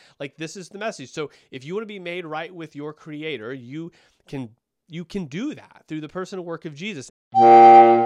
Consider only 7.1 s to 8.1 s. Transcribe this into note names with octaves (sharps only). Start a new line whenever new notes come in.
A#2 G5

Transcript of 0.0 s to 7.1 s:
Like, this is the message. So, if you want to be made right with your creator, you can you can do that through the personal work of Jesus.